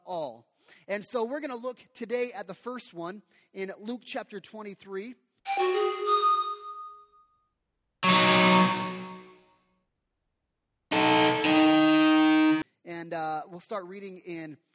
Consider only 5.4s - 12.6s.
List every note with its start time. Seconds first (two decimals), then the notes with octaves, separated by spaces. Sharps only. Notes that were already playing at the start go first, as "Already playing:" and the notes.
5.46 G5
5.59 F#4
5.73 G#4
6.06 D#6
8.04 F#3 D#4
10.92 D#4 A4
11.45 D#3 D#4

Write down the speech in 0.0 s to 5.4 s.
all. And so we're going to look today at the first one in Luke chapter 23.